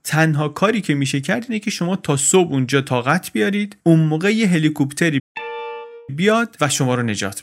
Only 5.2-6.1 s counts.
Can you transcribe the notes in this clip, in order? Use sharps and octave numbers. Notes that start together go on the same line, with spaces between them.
A#4 D5 A5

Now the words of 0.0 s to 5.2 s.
تنها کاری که میشه کرد اینه که شما تا صبح اونجا طاقت بیارید اون موقع یه هلیکوپتری